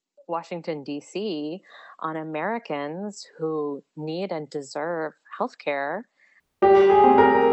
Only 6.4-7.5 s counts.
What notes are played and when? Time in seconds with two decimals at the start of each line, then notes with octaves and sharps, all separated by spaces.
6.62 G3 G4
6.90 G#4
7.04 C4
7.18 A#4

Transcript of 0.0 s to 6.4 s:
Washington, D.C. on Americans who need and deserve health care.